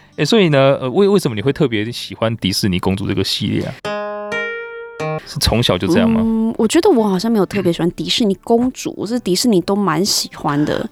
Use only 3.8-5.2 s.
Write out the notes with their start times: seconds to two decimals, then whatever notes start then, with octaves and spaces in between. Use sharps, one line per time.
3.85 G#3
4.32 A#4
5.00 D#3